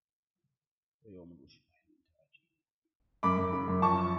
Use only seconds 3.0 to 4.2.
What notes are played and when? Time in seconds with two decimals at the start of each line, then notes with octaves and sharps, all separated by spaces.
3.23 F#2 B5 D6
3.38 F#2
3.52 C#3
3.68 F#2
3.82 F3 A5 C#6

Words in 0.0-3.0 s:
ويوم الوشاح